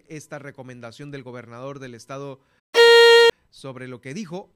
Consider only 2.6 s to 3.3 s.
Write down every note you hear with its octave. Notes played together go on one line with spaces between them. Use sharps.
A#4